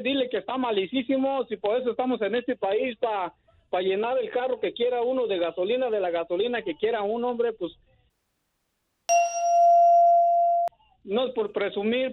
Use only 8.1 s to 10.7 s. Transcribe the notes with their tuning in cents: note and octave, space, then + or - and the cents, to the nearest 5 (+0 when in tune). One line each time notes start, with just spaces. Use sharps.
F5 -25